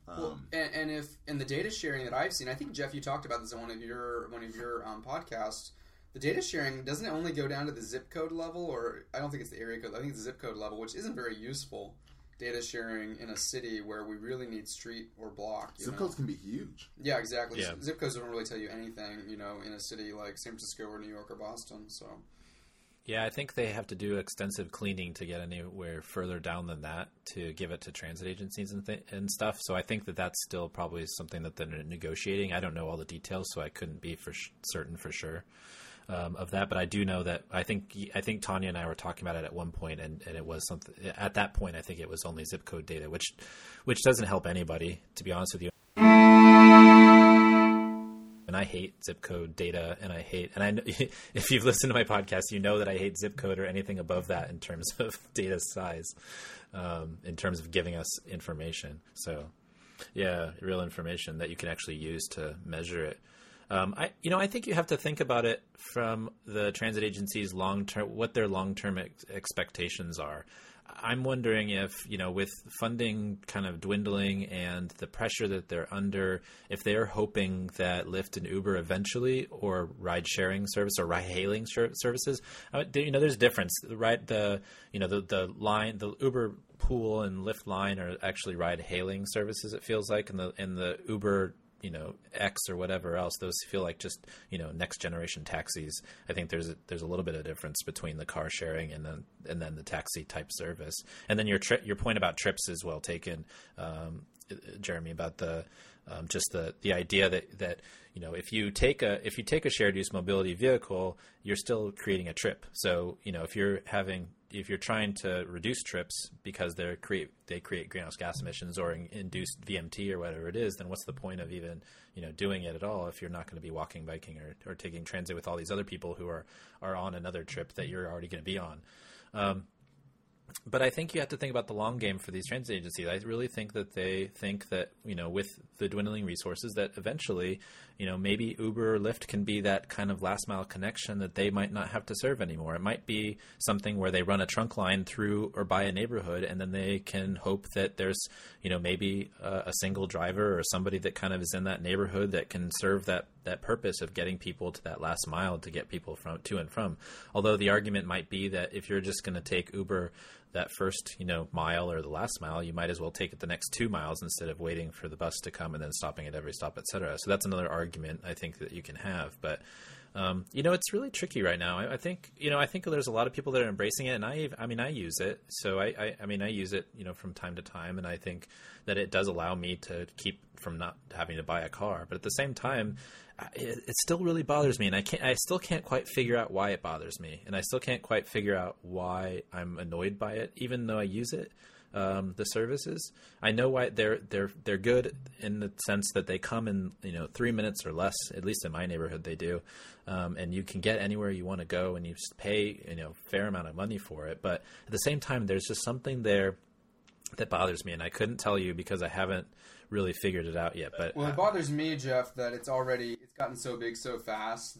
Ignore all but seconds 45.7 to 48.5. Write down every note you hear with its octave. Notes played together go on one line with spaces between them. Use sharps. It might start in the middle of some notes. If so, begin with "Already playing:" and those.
A3 E4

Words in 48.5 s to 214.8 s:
And I hate zip code data, and I hate. And I if you've listened to my podcast, you know that I hate zip code or anything above that in terms of data size, um, in terms of giving us information. So, yeah, real information that you can actually use to measure it. Um, I, you know, I think you have to think about it from the transit agency's long term, what their long term ex- expectations are. I'm wondering if, you know, with funding kind of dwindling and the pressure that they're under, if they're hoping that Lyft and Uber eventually, or ride sharing service or ride hailing ser- services, uh, you know, there's a difference. The right, the you know, the the line, the Uber pool and Lyft line are actually ride hailing services. It feels like, and the and the Uber you know X or whatever else. Those feel like just you know next generation taxis. I think there's a, there's a little bit of difference between the car sharing and then and then the taxi type service. And then your tri- your point about trips is well taken, um, Jeremy, about the um, just the the idea that that you know if you take a if you take a shared use mobility vehicle, you're still creating a trip. So you know if you're having if you're trying to reduce trips because they create they create greenhouse gas emissions or in, induce VMT or whatever it is, then what's the point of even you know doing it at all if you're not going to be walking, biking, or, or taking transit with all these other people who are are on another trip that you're already going to be on. Um, but I think you have to think about the long game for these transit agencies. I really think that they think that you know with the dwindling resources that eventually, you know, maybe Uber or Lyft can be that kind of last mile connection that they might not have to serve anymore. It might be something where they run a trunk line through or by a neighborhood, and then they can hope that there's you know maybe a, single driver or somebody that kind of is in that neighborhood that can serve that that purpose of getting people to that last mile to get people from to and from. Although the argument might be that if you're just going to take Uber that first you know mile or the last mile, you might as well take it the next two miles instead of waiting for the bus to come and then stopping at every stop, etc. So that's another argument I think that you can have, but. Um, you know, it's really tricky right now. I, I think, you know, I think there's a lot of people that are embracing it, and I, I mean, I use it. So I, I, I mean, I use it, you know, from time to time, and I think that it does allow me to keep from not having to buy a car. But at the same time, it, it still really bothers me, and I can't, I still can't quite figure out why it bothers me, and I still can't quite figure out why I'm annoyed by it, even though I use it um, the services. I know why they're they're they're good in the sense that they come in you know three minutes or less. At least in my neighborhood, they do, um, and you can get anywhere you want to go, and you just pay you know fair amount of money for it. But at the same time, there's just something there that bothers me, and I couldn't tell you because I haven't really figured it out yet. But Well, it bothers me, Jeff, that it's already it's gotten so big so fast